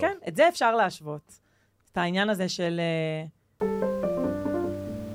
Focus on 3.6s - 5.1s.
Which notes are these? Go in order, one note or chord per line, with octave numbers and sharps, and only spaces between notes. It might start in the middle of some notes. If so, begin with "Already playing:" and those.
G3 A4
G3 C5
F3 D5
C4
G2 D4
G2 D4
F4
G2 D4
A2